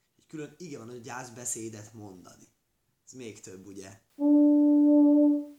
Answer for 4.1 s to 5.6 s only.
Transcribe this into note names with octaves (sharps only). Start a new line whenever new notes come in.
D4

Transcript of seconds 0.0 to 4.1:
Egy külön ige van, hogy gyászbeszédet mondani. Ez még több, ugye?